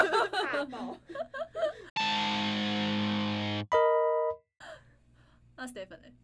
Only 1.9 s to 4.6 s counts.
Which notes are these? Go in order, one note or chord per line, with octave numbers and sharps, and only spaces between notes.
G#2 A5
A#4 D#5 B5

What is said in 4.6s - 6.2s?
那 Stephen 呢？